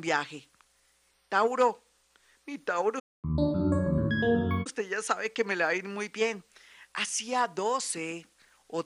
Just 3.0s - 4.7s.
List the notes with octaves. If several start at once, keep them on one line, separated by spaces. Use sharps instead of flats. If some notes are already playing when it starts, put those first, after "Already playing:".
D#2
D4
F#2
C#5
D#2
A2
G#6
A#3
F#2
C#6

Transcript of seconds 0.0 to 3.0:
viaje. Tauro, mi Tauro,